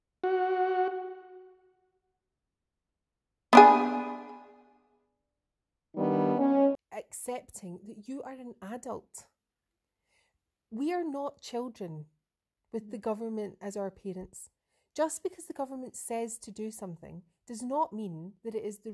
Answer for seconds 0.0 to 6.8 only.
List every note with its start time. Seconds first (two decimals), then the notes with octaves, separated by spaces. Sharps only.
0.24 F#4
3.53 B3 D4 G#4
5.96 D#3 G3 B3 D4 D#4
6.38 C#4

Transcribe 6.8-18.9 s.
accepting that you are an adult. We are not children with the government as our parents. Just because the government says to do something does not mean that it is the